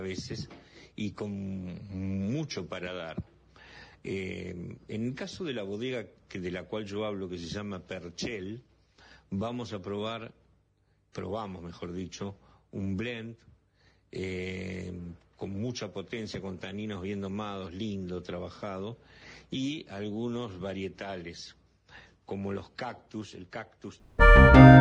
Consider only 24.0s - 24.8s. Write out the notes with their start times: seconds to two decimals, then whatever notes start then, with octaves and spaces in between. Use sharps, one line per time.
24.20 D#1 A#4 D5
24.36 C2
24.54 C3 D#4 F5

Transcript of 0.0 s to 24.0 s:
veces y con mucho para dar. Eh, en el caso de la bodega que, de la cual yo hablo, que se llama Perchel, vamos a probar, probamos mejor dicho, un blend eh, con mucha potencia, con taninos bien domados, lindo, trabajado, y algunos varietales, como los cactus, el cactus